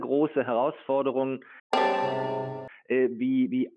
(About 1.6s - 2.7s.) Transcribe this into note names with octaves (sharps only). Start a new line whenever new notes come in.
G3 C4 C#4 A5
G#2 C3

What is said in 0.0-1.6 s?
große Herausforderung,